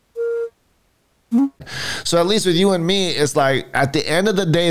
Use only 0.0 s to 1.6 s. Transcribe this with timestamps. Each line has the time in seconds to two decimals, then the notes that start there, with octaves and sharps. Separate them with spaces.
0.17 A#4
1.32 A#3
1.38 C#4